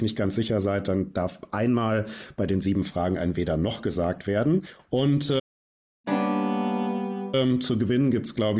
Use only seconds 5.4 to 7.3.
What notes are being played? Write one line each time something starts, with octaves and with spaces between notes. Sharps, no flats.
G3 A#3 B3 C#4 D4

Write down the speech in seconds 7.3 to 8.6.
ähm, zu gewinnen gibt's, glaube